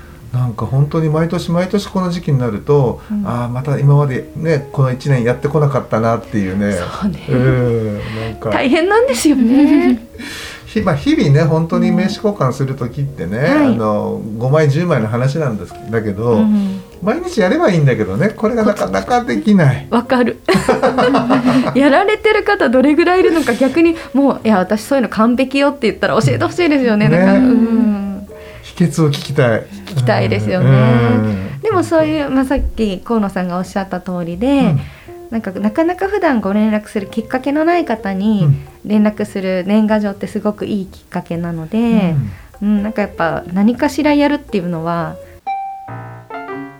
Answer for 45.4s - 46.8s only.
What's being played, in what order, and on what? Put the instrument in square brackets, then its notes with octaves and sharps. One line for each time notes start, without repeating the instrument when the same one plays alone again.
[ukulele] G5
[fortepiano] A#1
A4 F5
C#3 G4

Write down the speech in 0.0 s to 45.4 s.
なんか本当に毎年毎年この時期になると、うん、ああまた今までねこの1年やってこなかったなっていうね。そうね、うん、なんか。大変なんですよね。ひまあ、日々ね本当に名刺交換する時ってね、うん、あの5枚10枚の話なんですだけど、毎日やればいいんだけどねこれがなかなかできない。わかる。やられてる方どれぐらいいるのか逆にもういや私そういうの完璧よって言ったら教えてほしいですよね、ね、なんか、うん、秘訣を聞きたい。聞きたいですよね、でもそういう、まあ、さっき河野さんがおっしゃった通りで、うん。なんかなかなか普段ご連絡するきっかけのない方に連絡する年賀状ってすごくいいきっかけなので、うん、うん、なんかやっぱ何かしらやるっていうのは